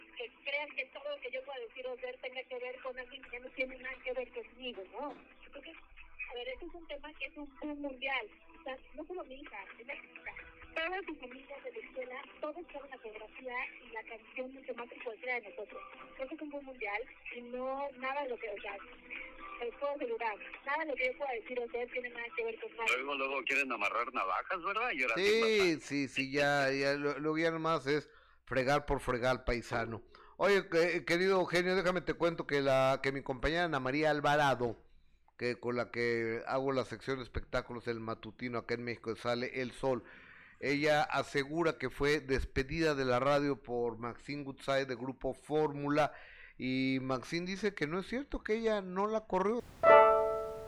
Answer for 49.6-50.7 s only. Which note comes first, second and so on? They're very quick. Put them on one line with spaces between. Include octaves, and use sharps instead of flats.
E5 D5 A4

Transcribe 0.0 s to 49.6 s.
que crean que todo lo que yo pueda decir o ver tenga que ver con alguien que no tiene nada que ver conmigo, ¿no? A ver, este es un tema que es un boom mundial. O sea, no solo mi hija, es la hija. Todas sus amigas de la escuela, todos saben la fotografía y la canción mucho más que cualquiera de nosotros. Creo que es un boom mundial y no, nada de lo que, o sea, se los puedo asegurar, nada de lo que yo pueda decir o hacer tiene nada que ver con nada. Luego, luego quieren amarrar navajas, ¿verdad? Geraldine Sí, Bazán. sí, sí, ya, ya, lo- luego ya nomás es fregar por fregar paisano. Oye, que- querido Eugenio, déjame te cuento que la que mi compañera Ana María Alvarado, que con la que hago la sección de espectáculos del matutino acá en México sale El Sol, ella asegura que fue despedida de la radio por Maxine Goodside de grupo Fórmula y Maxine dice que no es cierto que ella no la corrió.